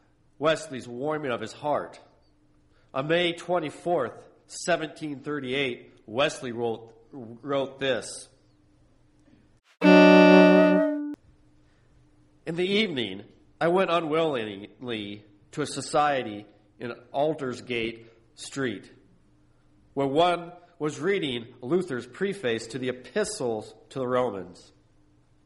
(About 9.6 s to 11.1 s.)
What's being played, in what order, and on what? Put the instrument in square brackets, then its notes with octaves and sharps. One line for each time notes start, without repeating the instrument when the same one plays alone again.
[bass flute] F#3 [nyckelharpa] D4 [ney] D#5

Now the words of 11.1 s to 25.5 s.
In the evening, I went unwillingly to a society in Aldersgate Street, where one was reading Luther's preface to the epistles to the Romans.